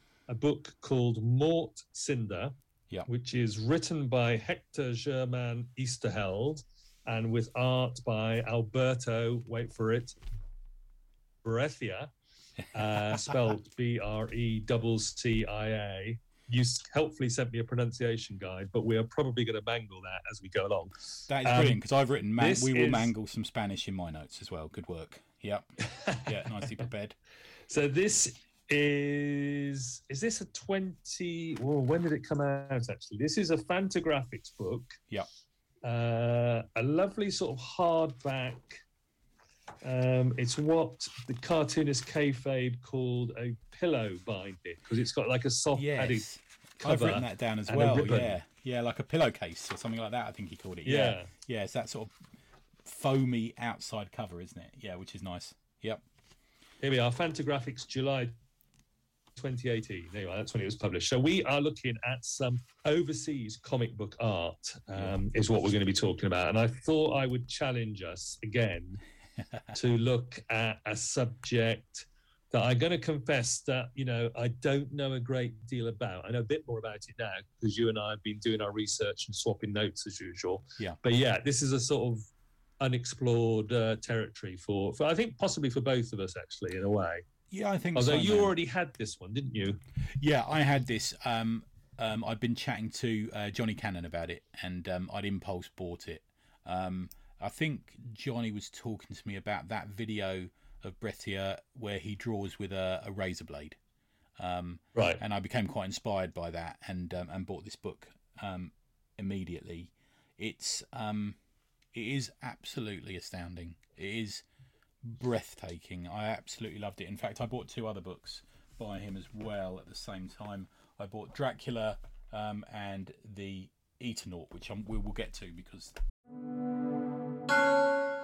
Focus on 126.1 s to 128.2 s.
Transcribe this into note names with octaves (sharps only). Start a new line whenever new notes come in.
D3 B3
C#4 A5 F#6 C7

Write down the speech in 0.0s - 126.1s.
a book called Mort Cinder, yeah. which is written by Hector German Oesterheld and with art by Alberto, wait for it, Breccia, uh, spelled B R E C I A. You helpfully sent me a pronunciation guide, but we are probably going to mangle that as we go along. That is um, brilliant because I've written, man, we will is... mangle some Spanish in my notes as well. Good work. Yep. yeah, nicely prepared. So this is is this a 20 well when did it come out actually this is a fantagraphics book yeah uh, a lovely sort of hardback um, it's what the cartoonist kayfabe called a pillow binder because it's got like a soft yes. padded cover I've written that down as well. Yeah, yeah, like a pillowcase or something like that. I think he called it. Yeah, yeah, yeah it's that sort of foamy outside cover, isn't it? Yeah, which is nice. Yep. Here we are, Fantagraphics July 2018. Anyway, that's when it was published. So we are looking at some overseas comic book art, um, is what we're going to be talking about. And I thought I would challenge us again to look at a subject that I'm going to confess that you know I don't know a great deal about. I know a bit more about it now because you and I have been doing our research and swapping notes as usual. Yeah. But yeah, this is a sort of unexplored uh, territory for, for I think possibly for both of us actually in a way. Yeah, I think. Although so, you man. already had this one, didn't you? Yeah, I had this. Um, um, I'd been chatting to uh, Johnny Cannon about it, and um, I'd impulse bought it. Um, I think Johnny was talking to me about that video of Breccia where he draws with a, a razor blade. Um, right. And I became quite inspired by that, and um, and bought this book immediately. It's um, it is absolutely astounding. It is breathtaking. I absolutely loved it. In fact, I bought two other books by him as well at the same time. I bought Dracula um, and the Eternaut, which I'm, we will get to because